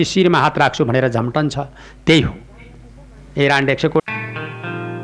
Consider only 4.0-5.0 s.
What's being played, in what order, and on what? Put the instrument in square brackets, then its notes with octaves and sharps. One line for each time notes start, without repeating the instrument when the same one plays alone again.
[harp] A#2 G3 C4 D#4 A4 [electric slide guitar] A3
[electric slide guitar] D#3
[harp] A#2 G3 C4 D#4 A4 [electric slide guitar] F3